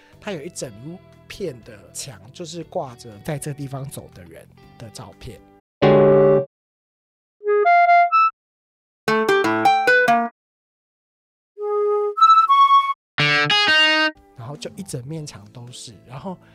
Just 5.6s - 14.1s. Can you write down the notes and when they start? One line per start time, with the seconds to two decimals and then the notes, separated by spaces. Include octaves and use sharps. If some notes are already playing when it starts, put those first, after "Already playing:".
5.82 D3 G#3 F#4 G4 C#5
7.43 G#4
7.65 F5
7.86 F5
8.12 E6
9.08 A3
9.29 G4
9.44 A2
9.65 G5
9.87 B4
10.08 A#3
11.58 G#4
12.18 E6
12.48 C#6
13.20 D3
13.51 G#4
13.68 D#4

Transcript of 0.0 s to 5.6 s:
它有一整片的墙，就是挂着在这地方走的人的照片，